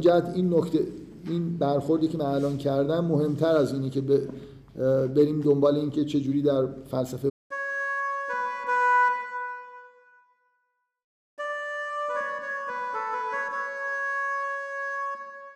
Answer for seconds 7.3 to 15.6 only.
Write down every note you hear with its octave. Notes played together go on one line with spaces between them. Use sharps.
C#5
B4
B4
D5
B4
C#5
C#5
B4
A4
B4
C#5
C#5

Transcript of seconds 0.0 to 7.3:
جهت این نکته این برخوردی که من الان کردم مهمتر از اینی که بریم دنبال این که چجوری در فلسفه